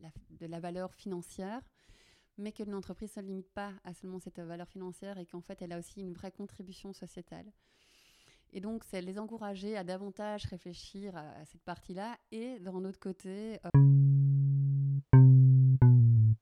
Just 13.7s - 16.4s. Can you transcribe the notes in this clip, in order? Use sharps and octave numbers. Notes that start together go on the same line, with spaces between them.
C#3
C3
B2
A#2
A2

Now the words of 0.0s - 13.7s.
la, valeur financière, mais que l'entreprise ne se limite pas à seulement cette valeur financière et qu'en fait, elle a aussi une vraie contribution sociétale. Et donc, c'est les encourager à davantage réfléchir à, cette partie-là et, d'un autre côté,